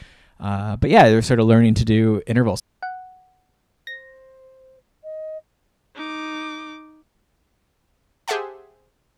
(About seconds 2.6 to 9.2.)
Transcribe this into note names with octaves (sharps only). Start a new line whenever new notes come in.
F#5
C5 A#6
D#5
D#4 D6
G4 G#4 C5 E5 F#5 A5